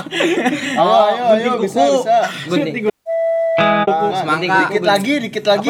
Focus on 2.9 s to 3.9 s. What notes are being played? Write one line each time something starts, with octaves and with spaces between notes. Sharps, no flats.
E5
E3 G#3